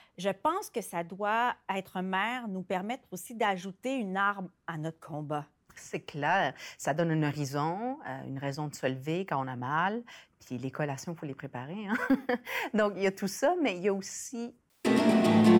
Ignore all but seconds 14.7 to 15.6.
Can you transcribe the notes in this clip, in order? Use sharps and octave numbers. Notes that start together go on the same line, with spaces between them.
B2 A3 B3 C4 G4 A#4
A#3 D4 E4 A#4
E2 G2 F#3
E2 A2 E3 F#3 D#4 G5
F#3 A3 B3 F4